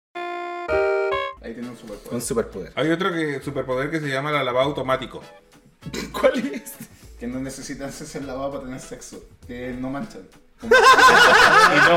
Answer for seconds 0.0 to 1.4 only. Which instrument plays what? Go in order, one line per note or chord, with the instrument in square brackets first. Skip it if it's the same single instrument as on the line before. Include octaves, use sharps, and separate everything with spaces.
[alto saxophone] F4
[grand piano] G4 D#5 [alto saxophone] A#4
[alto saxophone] C#5 [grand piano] C6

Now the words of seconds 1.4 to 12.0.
Ahí tiene un superpoder. Un superpoder. Hay otro que, superpoder que se llama la lavado automático. ¿Cuál es? Que no necesitan ser lavados para tener sexo. Que no manchan. Y no